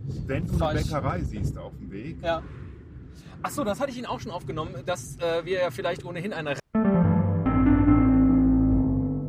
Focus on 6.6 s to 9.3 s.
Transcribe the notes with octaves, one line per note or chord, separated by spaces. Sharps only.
A3
G3
F3
G2 E3
A1 C4
D4
A1 C4
A1
G1